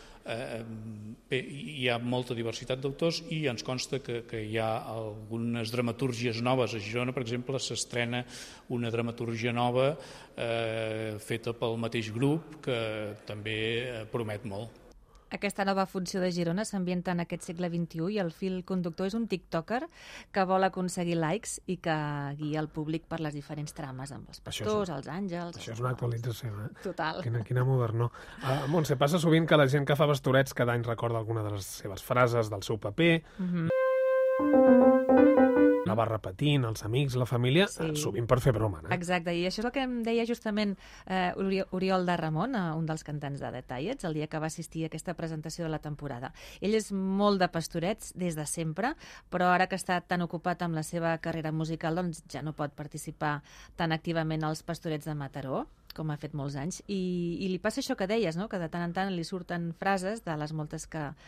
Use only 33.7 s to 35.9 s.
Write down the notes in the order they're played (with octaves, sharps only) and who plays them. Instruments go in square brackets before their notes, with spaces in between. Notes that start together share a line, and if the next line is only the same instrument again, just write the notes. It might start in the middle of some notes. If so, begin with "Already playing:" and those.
Already playing: [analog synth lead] C5
[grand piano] D4
C4
B3
C4
C4
[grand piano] D4 [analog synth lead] B4
[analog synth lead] C5
[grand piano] C4 [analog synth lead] B4
[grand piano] D4